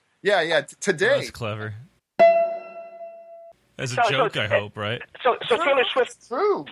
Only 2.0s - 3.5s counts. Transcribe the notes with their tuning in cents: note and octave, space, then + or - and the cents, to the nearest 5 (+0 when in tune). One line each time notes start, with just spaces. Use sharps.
E5 +35